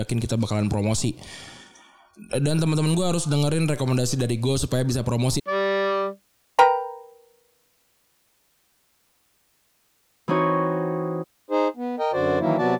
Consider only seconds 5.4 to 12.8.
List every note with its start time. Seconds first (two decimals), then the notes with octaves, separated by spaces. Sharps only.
5.48 G3 D5
6.59 A#4 B4 G5 A#5
10.28 E3 C4 D#4 F#4 C#5
11.51 D#4 G#4 C5
11.76 B3
11.99 A#4 D#5 G5
12.13 F#2 D3 F#4 C5 D5
12.39 D#3 E3 F#3 A#3 E4
12.58 C3 F#3 B3 F#4 D5 A5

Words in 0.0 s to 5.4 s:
yakin kita bakalan promosi dan teman-teman gue harus dengerin rekomendasi dari gue supaya bisa promosi.